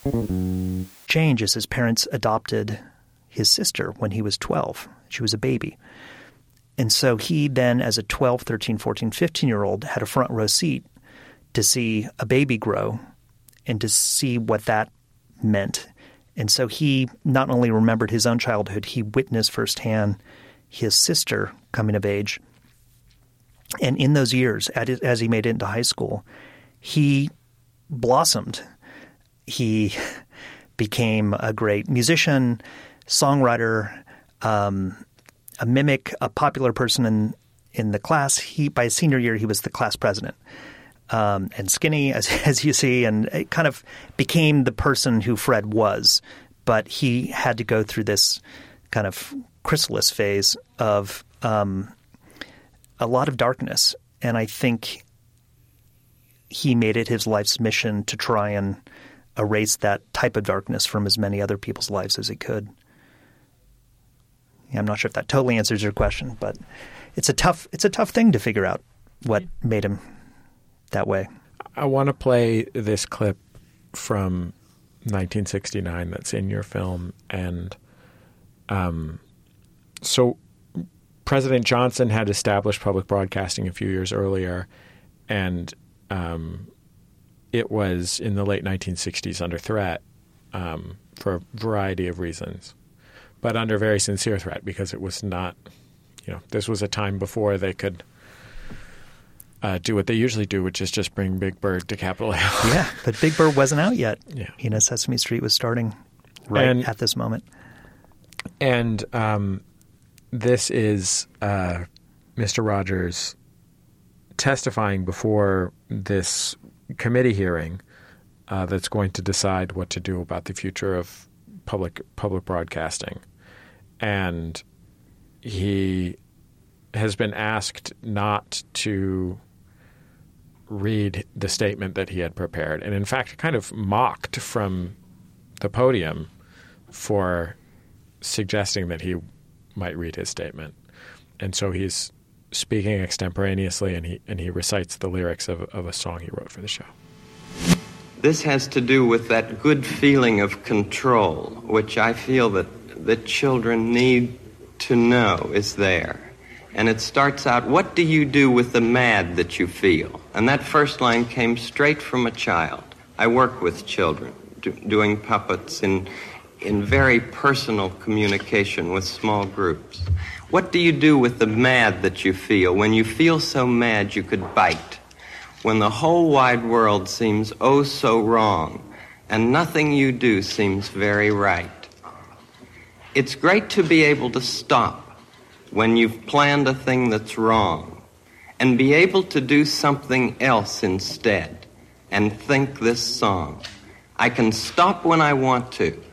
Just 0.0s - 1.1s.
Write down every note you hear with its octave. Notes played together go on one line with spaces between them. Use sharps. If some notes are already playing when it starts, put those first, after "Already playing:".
C#3
A#2
G#2
F#2